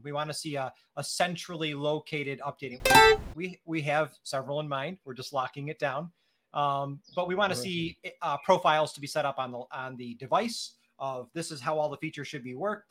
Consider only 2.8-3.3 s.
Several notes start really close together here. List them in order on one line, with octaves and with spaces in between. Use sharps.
C5 G4 A4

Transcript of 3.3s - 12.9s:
We we have several in mind. We're just locking it down. Um, but we want to see uh, profiles to be set up on the on the device of this is how all the features should be worked.